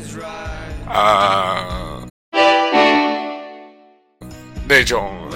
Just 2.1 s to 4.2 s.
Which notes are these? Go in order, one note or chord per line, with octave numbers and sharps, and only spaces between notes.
E4 G4 B4 D5
A3 D4 F#4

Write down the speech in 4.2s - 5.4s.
那种